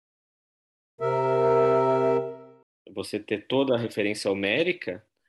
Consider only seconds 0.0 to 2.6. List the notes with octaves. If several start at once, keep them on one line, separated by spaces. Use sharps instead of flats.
C3 A#4 E5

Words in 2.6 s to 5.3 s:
você ter toda a referência homérica,